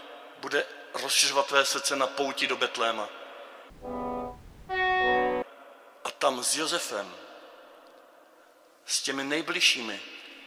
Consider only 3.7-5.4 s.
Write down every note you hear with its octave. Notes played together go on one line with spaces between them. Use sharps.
C#3 E3 G3 B3
F#4
D3 F#3 B3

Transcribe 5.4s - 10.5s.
A tam s Josefem, s těmi nejbližšími,